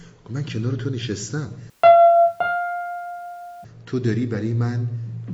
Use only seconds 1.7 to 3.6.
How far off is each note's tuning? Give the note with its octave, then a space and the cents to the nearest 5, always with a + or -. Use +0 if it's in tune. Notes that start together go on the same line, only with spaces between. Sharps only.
F5 -40
F5 +10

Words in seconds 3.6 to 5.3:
تو داری برای من